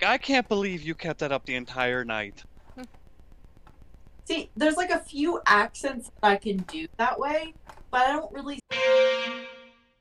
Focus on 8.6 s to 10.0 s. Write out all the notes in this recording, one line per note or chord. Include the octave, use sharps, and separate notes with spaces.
A#3 C5